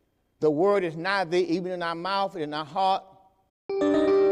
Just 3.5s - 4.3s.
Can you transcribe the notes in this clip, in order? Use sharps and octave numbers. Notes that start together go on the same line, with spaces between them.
G4
D4 D5
D#4 D#5
G4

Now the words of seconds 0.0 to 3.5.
The word is nigh thee, even in our mouth and in our heart.